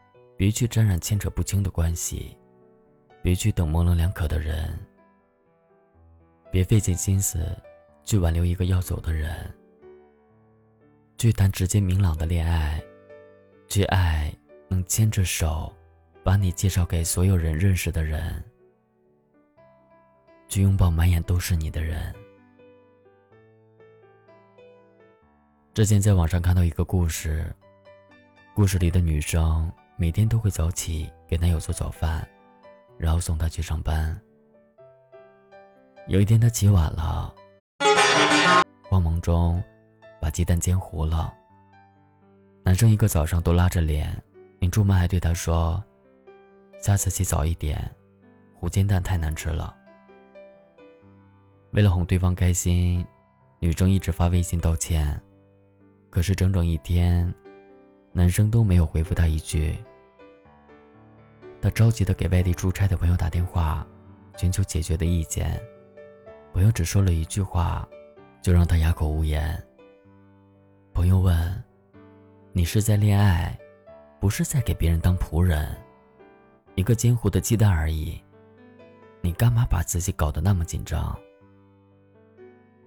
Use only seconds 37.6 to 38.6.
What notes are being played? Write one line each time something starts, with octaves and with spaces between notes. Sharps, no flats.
C#4 G#4
C3 B3 C4
B2 D3 G3
C3 C4 D4
B2 F3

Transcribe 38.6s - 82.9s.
慌忙中把鸡蛋煎糊了。男生一个早上都拉着脸。你出门还对他说：“下次起早一点，糊煎蛋太难吃了。”为了哄对方开心，女生一直发微信道歉。可是整整一天，男生都没有回复她一句。他着急的给外地出差的朋友打电话，寻求解决的意见。朋友只说了一句话，就让他哑口无言。朋友问：“你是在恋爱？”不是在给别人当仆人，一个煎糊的鸡蛋而已。你干嘛把自己搞得那么紧张？